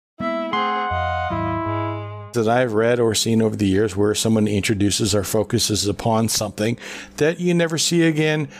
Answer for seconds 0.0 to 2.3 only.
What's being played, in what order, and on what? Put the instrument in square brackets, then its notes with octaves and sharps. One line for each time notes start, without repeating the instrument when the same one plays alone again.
[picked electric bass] G#3 A#3 B3 [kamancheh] E4 E5
[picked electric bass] A3 [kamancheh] C4 G#4 [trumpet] F#5 [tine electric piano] C6
[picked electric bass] F2 [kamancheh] D#5 F5
[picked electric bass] D#2 G#2 F#3 [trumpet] E4
[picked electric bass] G#2 [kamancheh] G#3